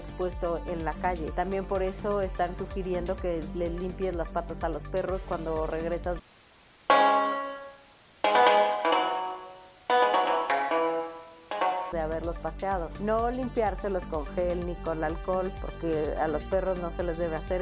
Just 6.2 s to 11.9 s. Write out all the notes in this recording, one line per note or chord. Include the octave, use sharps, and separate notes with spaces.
G#3 C#4
G#3
B3
G#3
E3
F#3
B3
G#3
F#3
E3
C#3
E3
G#3
F#3